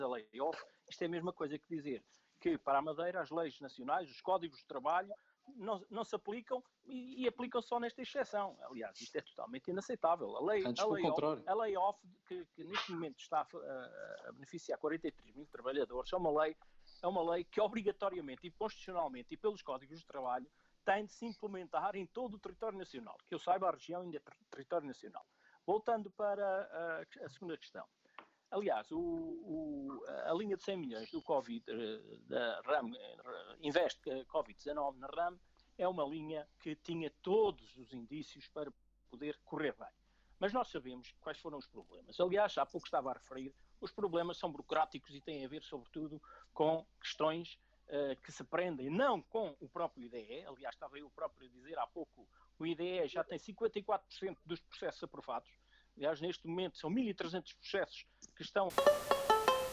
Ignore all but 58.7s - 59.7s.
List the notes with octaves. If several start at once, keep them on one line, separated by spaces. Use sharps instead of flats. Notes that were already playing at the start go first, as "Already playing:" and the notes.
C#5
D5
C#5
A4
C5